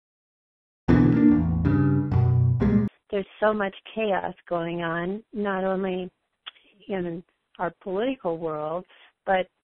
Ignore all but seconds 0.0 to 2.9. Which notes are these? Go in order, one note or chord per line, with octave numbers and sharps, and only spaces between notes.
B1 B2 D3 E3
A#3 D4
A1 E2
G2 C#3
F#2 B2
C2 A#2 G3 G#3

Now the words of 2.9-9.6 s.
there's so much chaos going on, not only in our political world, but,